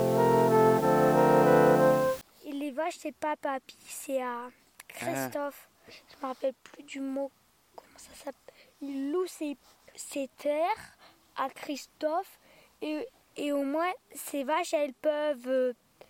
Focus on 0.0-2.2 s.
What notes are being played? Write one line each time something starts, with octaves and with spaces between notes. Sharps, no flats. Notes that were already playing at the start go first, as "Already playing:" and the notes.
Already playing: C3 F3 A3 C4
A#4
A4
D3 F3 A3 C4 A4
A#4
B4
C5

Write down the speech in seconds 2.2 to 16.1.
et les vaches, c'est pas Papy, c'est à Christophe. Je me rappelle plus du mot. Comment ça s'appelle Il loue ses, ses terres à Christophe et, et au moins ces vaches, elles peuvent euh,